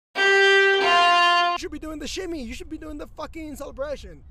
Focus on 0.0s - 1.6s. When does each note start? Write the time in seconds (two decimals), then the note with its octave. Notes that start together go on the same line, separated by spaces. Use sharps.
0.16 G4
0.80 F4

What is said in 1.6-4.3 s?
should be doing the shimmy. You should be doing the fucking celebration.